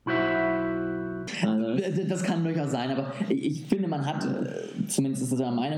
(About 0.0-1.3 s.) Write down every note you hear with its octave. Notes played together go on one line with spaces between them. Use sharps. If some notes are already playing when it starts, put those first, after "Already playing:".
B1 E4 F#4 C5 E5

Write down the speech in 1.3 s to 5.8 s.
Also, das kann durchaus sein, aber ich finde, man hat, äh, zumindest ist das meine